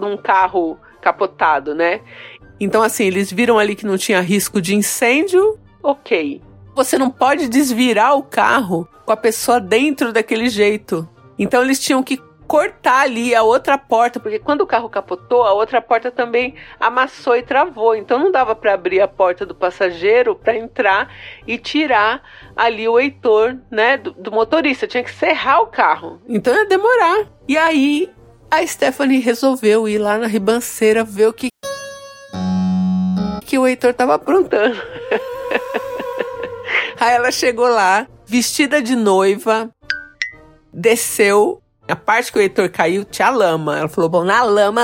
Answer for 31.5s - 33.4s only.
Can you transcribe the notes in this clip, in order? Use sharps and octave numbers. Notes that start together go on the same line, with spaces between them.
C#5
F#2
C#2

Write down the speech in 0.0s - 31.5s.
um carro capotado, né? Então, assim, eles viram ali que não tinha risco de incêndio, ok. Você não pode desvirar o carro com a pessoa dentro daquele jeito. Então, eles tinham que cortar ali a outra porta, porque quando o carro capotou, a outra porta também amassou e travou. Então não dava para abrir a porta do passageiro para entrar e tirar ali o Heitor, né, do, do motorista. Tinha que serrar o carro. Então ia demorar. E aí a Stephanie resolveu ir lá na ribanceira ver o que,